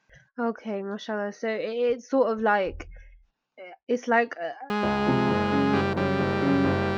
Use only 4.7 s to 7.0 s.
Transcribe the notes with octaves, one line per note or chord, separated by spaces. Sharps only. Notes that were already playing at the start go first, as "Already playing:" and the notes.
Already playing: G#3
C#2
C3 F3
F#1
F#2 C#3
F#1 G3
F#2 C#3 G3
F#1
F#2 C#3
F#1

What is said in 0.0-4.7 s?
okay mashallah so it's sort of like it's like uh,